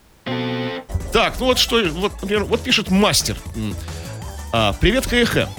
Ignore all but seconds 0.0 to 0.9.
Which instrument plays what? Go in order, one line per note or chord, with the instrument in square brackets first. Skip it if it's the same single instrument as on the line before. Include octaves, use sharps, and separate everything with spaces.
[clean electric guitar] B2 [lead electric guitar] C4 A4